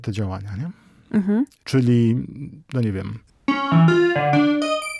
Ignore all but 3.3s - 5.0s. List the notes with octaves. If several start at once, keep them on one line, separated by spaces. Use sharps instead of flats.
C#4
E3
F4
D3
D4
D#5
D7